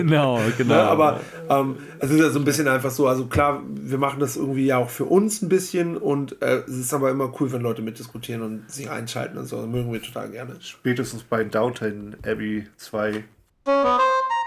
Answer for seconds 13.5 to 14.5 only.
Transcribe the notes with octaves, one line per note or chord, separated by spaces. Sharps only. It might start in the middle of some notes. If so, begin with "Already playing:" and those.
C#4
B3
C5
A#5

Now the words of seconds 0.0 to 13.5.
Genau, genau. Ja, aber ähm, es ist ja so ein bisschen einfach so, also klar, wir machen das irgendwie ja auch für uns ein bisschen und äh, es ist aber immer cool, wenn Leute mitdiskutieren und sich einschalten und so. Das mögen wir total gerne. Spätestens bei Downton Abbey 2